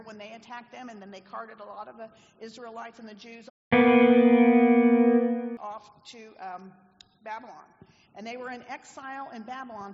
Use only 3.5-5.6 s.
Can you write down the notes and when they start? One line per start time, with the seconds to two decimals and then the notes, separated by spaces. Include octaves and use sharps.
3.72 A#3 B3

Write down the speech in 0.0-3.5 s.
when they attacked them and then they carted a lot of the Israelites and the Jews